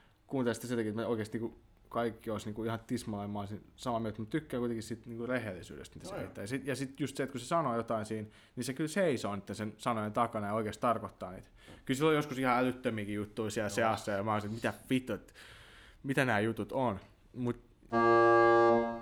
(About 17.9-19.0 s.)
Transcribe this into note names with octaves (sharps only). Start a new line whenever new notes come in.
A#2 A#3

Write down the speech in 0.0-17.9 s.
kuuntele sitä sen takia, että mä oikeasti niinku, kaikki olisi niinku ihan tismalleen, mä olisin samaa mieltä, mutta tykkään kuitenkin sit niinku rehellisyydestä, mitä se Joo, joo. heittää. Ja sitten sit just se, että kun se sanoo jotain siinä, niin se kyllä seisoo niiden sen sanojen takana ja oikeasti tarkoittaa niitä. Kyllä sillä on joskus ihan älyttömiäkin juttuja siellä seassa ja mä olisin, mitä vitut, mitä nämä jutut on. Mutta